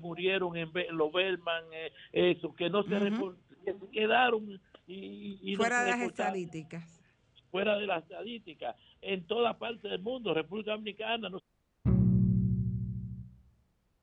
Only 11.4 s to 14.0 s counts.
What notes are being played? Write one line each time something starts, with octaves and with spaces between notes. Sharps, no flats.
D1 B1 A2 F#3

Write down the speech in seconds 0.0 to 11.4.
murieron en, los Berman, eh, eso, que no se repor- que se quedaron y, Fuera de las estadísticas. fuera de las estadísticas, en toda parte del mundo, República Dominicana no